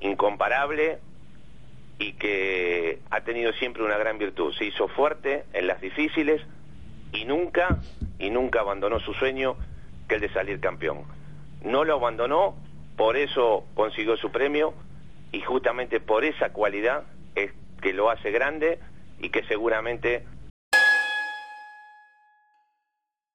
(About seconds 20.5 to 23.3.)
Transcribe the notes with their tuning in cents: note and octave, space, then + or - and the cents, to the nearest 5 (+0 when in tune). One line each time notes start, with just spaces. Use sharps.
G#5 +25